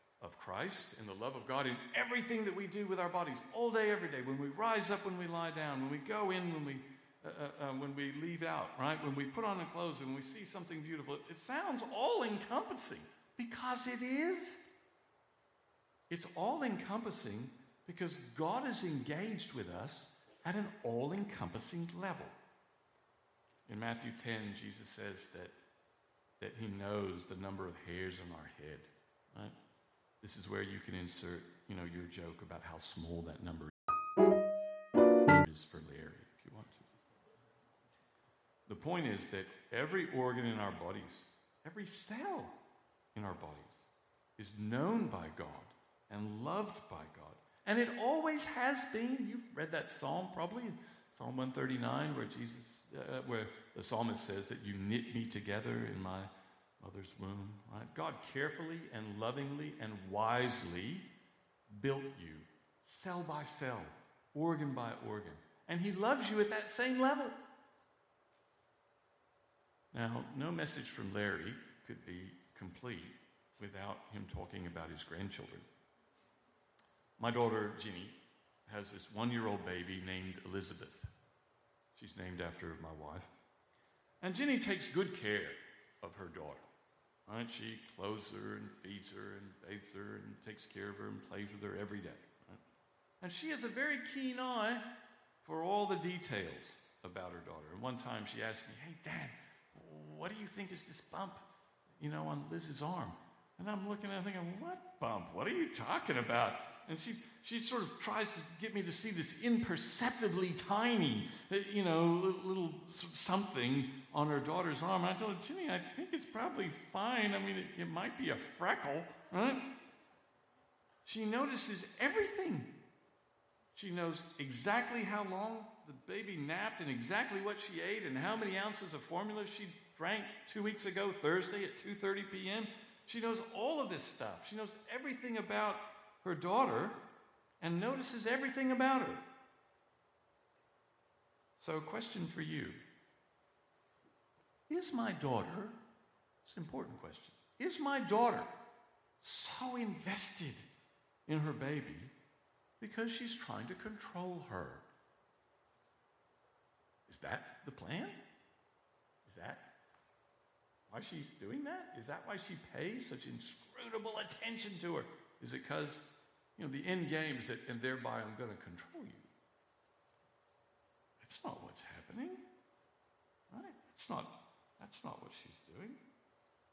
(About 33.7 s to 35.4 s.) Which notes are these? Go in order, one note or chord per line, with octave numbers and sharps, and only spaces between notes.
D#6
F#3 G3 E4 F#4 G#4
D#5
A#3 D4 F4 F#4 B4 D5
F#2 D3 D5 A5 F6 B6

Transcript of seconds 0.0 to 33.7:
of Christ and the love of God in everything that we do with our bodies, all day, every day. When we rise up, when we lie down, when we go in, when we uh, uh, uh when we leave out, right? When we put on the clothes, and we see something beautiful, it sounds all encompassing because it is. It's all encompassing because God is engaged with us at an all encompassing level. In Matthew 10, Jesus says that, that he knows the number of hairs on our head. Right? This is where you can insert, you know, your joke about how small that number